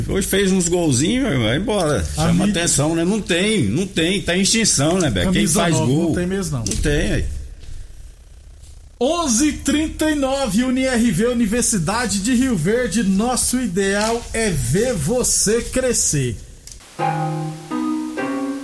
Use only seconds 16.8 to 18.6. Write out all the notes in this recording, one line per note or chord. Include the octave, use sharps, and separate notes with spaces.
D#3 F4 C5 G5 G#5
B3 D#4
C4 C#4 G4 C5